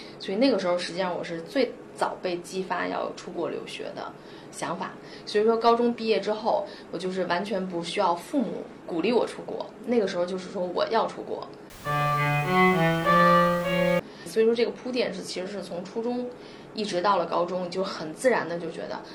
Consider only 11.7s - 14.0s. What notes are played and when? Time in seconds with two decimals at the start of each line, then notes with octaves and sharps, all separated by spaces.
11.85 D3 D5
12.16 D3
12.45 F#3
12.75 E3
13.05 F3 D5
13.64 F3 C#5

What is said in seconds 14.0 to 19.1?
所以说这个铺垫是其实是从初中一直到了高中，就很自然的就觉得